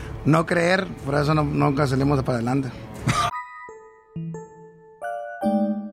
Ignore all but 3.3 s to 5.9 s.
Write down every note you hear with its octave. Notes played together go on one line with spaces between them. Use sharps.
B5 D#6 A#6 B6
A4
E3
A4
D5 F5 F#6
G#3 A3 D#4 D5 G5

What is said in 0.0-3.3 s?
no creer, por eso no, nunca salimos de para adelante.